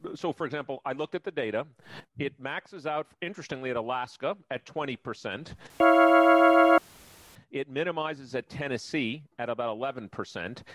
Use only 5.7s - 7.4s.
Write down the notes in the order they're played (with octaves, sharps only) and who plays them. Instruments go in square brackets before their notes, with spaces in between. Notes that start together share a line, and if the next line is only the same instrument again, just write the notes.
[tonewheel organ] E4 C#5 F5